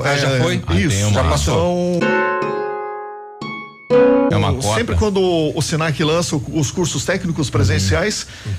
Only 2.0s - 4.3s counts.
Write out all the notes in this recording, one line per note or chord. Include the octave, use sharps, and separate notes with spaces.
F#4 A4 C5 C#5
G#4
C#6
B3 C#4